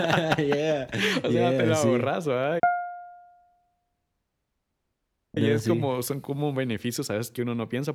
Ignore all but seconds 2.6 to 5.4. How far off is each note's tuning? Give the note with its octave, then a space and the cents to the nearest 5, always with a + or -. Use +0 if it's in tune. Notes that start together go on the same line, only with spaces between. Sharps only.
F5 +20